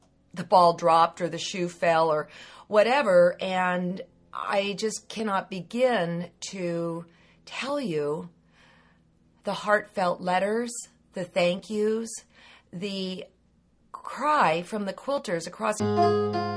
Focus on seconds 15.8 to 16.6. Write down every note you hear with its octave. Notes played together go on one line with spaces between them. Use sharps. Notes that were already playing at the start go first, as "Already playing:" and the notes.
Already playing: G#2 G#3
F4
G#4
F4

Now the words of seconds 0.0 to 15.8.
the ball dropped or the shoe fell or whatever. And I just cannot begin to tell you the heartfelt letters, the thank yous, the cry from the quilters across